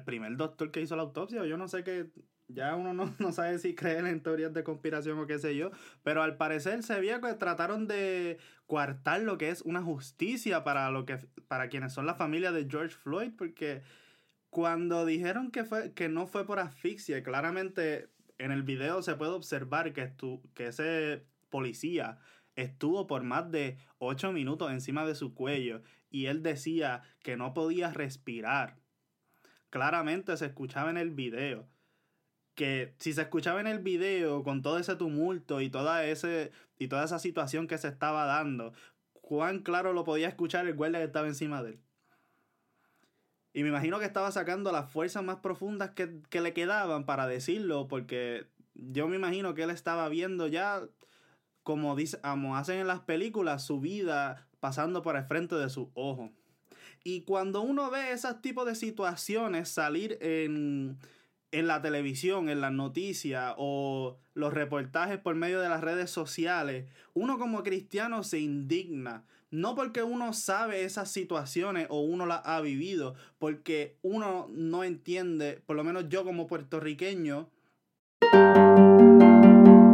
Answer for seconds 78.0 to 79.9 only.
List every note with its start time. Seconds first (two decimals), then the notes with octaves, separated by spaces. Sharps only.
78.22 A#4
78.32 G2 G4
78.55 G2
78.76 G3
78.99 A#3
79.20 G2 F4
79.43 G3
79.65 G2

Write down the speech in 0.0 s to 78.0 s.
primer doctor que hizo la autopsia. Yo no sé qué ya uno no, sabe si creen en teorías de conspiración o qué sé yo, pero al parecer se veía que trataron de coartar lo que es una justicia para, lo que, para quienes son la familia de George Floyd, porque cuando dijeron que, fue, que no fue por asfixia, claramente en el video se puede observar que, que ese policía estuvo por más de 8 minutos encima de su cuello y él decía que no podía respirar. Claramente se escuchaba en el video que si se escuchaba en el video con todo ese tumulto y toda, ese, y toda esa situación que se estaba dando, cuán claro lo podía escuchar el guardia que estaba encima de él. Y me imagino que estaba sacando las fuerzas más profundas que, que le quedaban para decirlo, porque yo me imagino que él estaba viendo ya, como, dice, como hacen en las películas, su vida pasando por el frente de sus ojos. Y cuando uno ve esos tipos de situaciones salir en, en la televisión, en las noticias o los reportajes por medio de las redes sociales, uno como cristiano se indigna. No porque uno sabe esas situaciones o uno las ha vivido, porque uno no entiende, por lo menos yo como puertorriqueño,